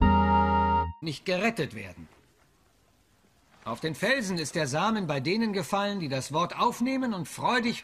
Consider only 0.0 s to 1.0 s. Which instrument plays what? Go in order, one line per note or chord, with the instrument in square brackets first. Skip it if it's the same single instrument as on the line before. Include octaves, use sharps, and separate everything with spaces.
[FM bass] E2 [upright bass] G3 [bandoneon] C#4 G#4 A#4 [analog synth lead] A#5